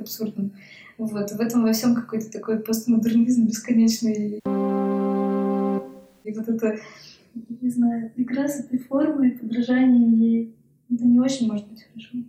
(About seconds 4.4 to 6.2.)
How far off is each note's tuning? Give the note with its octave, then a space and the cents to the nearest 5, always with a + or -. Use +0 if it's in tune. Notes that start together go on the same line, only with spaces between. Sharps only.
G3 +15 C4 +20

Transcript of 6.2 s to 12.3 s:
И вот это не знаю, игра с этой формой, подражание ей. Это не очень может быть хорошо.